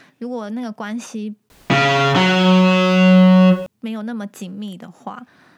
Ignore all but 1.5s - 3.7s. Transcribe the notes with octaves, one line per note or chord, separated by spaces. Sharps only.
C#3
F#3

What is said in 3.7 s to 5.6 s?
没有那么紧密的话，